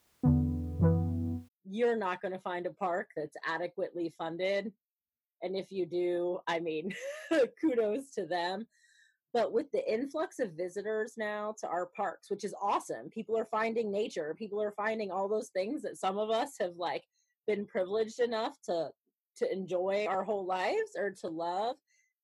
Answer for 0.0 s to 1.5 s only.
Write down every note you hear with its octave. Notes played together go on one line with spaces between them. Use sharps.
E2 D3 B3
F#2 E3 B3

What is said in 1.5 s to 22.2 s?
You're not going to find a park that's adequately funded. And if you do, I mean, kudos to them. But with the influx of visitors now to our parks, which is awesome, people are finding nature, people are finding all those things that some of us have like been privileged enough to to enjoy our whole lives or to love.